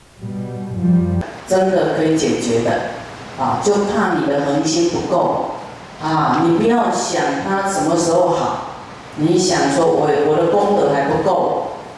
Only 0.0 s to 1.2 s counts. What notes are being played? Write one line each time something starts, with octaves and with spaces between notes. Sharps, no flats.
B2 G3
F#2 F3 G3